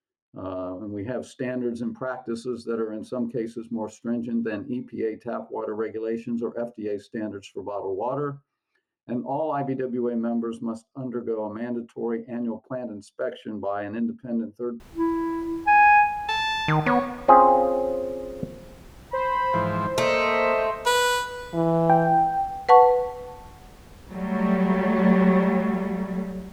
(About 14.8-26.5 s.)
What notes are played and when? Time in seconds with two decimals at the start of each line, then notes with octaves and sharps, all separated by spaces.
14.95 E4
15.67 G#5
16.29 A5
16.68 D#3
16.86 B3 C#5
17.28 C4 C#4 F4 G#4
19.13 C5 B5
19.53 G#2 E3 F3
19.98 A3 A#3 D#5
20.86 B4
21.54 E3
21.90 G5
22.69 B4 F#5 A5 C#6
24.12 F#3 G3 A3